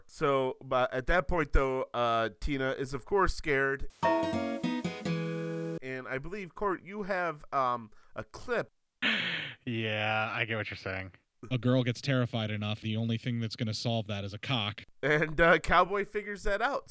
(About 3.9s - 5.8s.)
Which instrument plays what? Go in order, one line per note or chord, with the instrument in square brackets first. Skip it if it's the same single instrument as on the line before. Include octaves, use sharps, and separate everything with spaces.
[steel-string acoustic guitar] G#3 B3 [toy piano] E4 B4 E5 A#5 C#6
[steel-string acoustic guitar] D#4
A#3 C#4
B3 D#4
G#3 B3
E3 G#3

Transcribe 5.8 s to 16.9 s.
And I believe, Court, you have um, a clip. Yeah, I get what you're saying. A girl gets terrified enough. The only thing that's going to solve that is a cock. And uh, Cowboy figures that out.